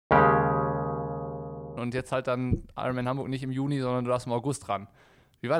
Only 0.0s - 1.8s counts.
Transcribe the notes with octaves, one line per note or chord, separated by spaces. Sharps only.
D#2 C#3 G#3 C#4 G4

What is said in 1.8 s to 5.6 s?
und jetzt halt dann Ironman Hamburg nicht im Juni, sondern du darfst im August dran. Wie war